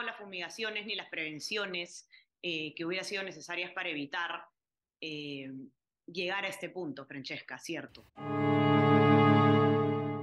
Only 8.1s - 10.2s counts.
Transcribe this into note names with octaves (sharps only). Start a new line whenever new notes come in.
A2 D3 G#3 A3 G#4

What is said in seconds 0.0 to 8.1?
las fumigaciones ni las prevenciones eh, que hubieran sido necesarias para evitar llegar a este punto, Francesca, ¿cierto?